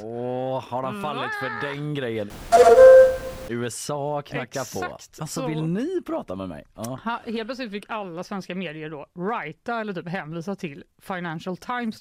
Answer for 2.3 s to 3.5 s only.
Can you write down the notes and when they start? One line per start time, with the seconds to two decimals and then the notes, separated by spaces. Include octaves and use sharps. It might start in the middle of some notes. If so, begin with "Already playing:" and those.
2.52 F5
2.58 B4
2.64 F5
2.70 A#4
2.76 C5